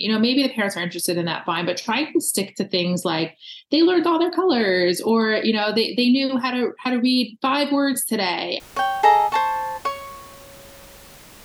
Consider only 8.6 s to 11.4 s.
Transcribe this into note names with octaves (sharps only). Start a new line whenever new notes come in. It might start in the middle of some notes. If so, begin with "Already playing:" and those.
C#5 G5
G#4 A4 D#5 A#5
C5 A5 C#6
C#5 C#6